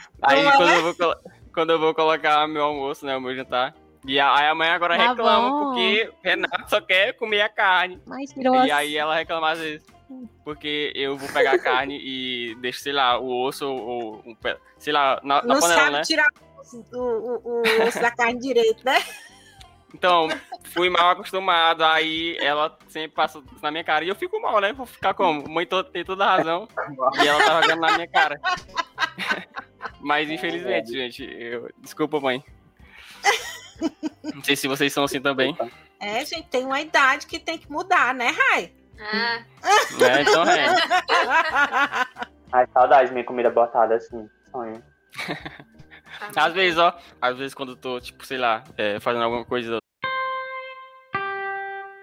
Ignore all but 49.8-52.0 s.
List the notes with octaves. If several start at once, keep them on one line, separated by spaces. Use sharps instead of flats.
C5
G4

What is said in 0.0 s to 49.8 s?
aí quando, é? eu vou, quando eu vou colocar meu almoço, né? O meu jantar, e aí a mãe agora tá reclama bom. porque Renato só quer comer a carne. Mas, e aí ela reclama às vezes. Porque eu vou pegar a carne e deixo, sei lá, o osso ou, um, sei lá, na, na Não panela, sabe né? tirar o, o, o osso da carne direito, né? Então, fui mal acostumado, aí ela sempre passa na minha cara. E eu fico mal, né? Vou ficar como? Mãe tem toda a razão. E ela tá jogando na minha cara. Mas infelizmente, gente, eu... desculpa, mãe. Não sei se vocês são assim também. É, gente, tem uma idade que tem que mudar, né, Rai? Ah, Né? Então é. Ai, saudade de minha comida botada assim. Sonho. Às vezes, ó, às vezes quando eu tô, tipo, sei lá, é, fazendo alguma coisa